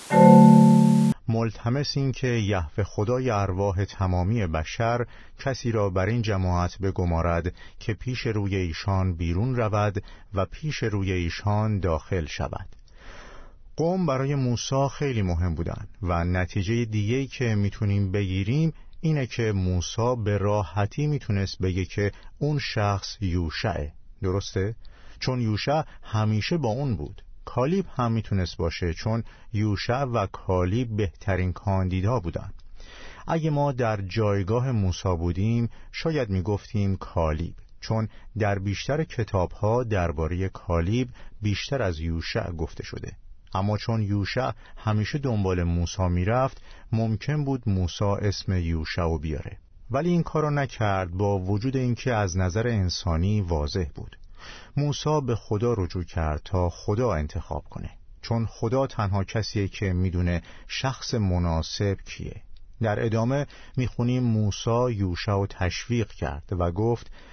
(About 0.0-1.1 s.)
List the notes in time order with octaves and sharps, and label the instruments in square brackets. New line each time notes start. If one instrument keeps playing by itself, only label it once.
[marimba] D3 F#3 A3 F#4 B4 C5